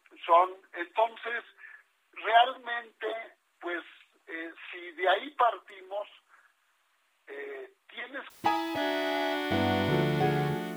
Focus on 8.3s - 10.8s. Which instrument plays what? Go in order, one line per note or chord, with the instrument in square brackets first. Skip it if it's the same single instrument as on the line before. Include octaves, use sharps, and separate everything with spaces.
[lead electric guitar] E4 [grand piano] G#5 A#5 D#6
[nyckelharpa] D4 F#4 [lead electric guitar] E5
[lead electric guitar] G2 [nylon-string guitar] F#3 B3 E4 [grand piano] F#5
[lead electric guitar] D2 [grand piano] F3 A3
[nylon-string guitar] F4 G#4 F#5